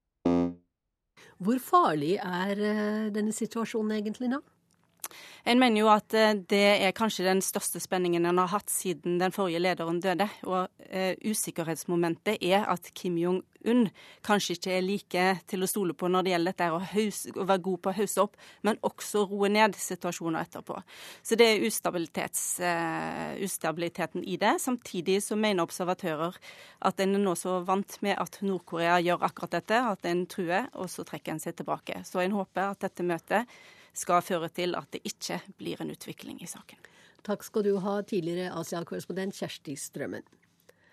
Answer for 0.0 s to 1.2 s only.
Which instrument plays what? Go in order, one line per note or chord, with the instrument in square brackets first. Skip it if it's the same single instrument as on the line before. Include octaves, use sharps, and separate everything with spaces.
[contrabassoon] F2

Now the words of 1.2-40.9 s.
Hvor farlig er denne situasjonen egentlig nå? En mener jo at eh, det er kanskje den største spenningen en har hatt siden den forrige lederen døde. Og eh, usikkerhetsmomentet er at Kim Jong-un kanskje ikke er like til å stole på når det gjelder dette å, hause, å være god på å hausse opp, men også roe ned situasjoner etterpå. Så det er uh, ustabiliteten i det. Samtidig så mener observatører at en er nå så vant med at Nord-Korea gjør akkurat dette, at en truer, og så trekker en seg tilbake. Så en håper at dette møtet skal føre til at det ikke blir en utvikling i saken. Takk skal du ha, tidligere Asia-korrespondent Kjersti Strømmen.